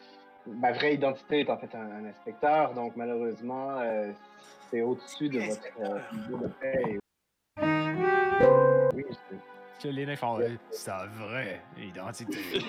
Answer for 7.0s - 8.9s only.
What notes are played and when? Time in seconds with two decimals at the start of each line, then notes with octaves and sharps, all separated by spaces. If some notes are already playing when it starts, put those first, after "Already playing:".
7.59 D#3 D#4
7.97 F#4 G4
8.40 C#3 B4 C5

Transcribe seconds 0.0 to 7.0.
Ma vraie identité est en fait un, un inspecteur, donc malheureusement, c'est au-dessus de votre niveau de paie.